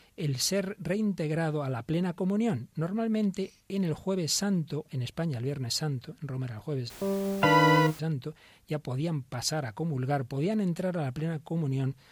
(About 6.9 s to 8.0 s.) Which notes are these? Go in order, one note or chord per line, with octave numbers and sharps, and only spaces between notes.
G3
D#3 D4 B4 F5 B5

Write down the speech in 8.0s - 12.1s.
santo, ya podían pasar a comulgar, podían entrar a la plena comunión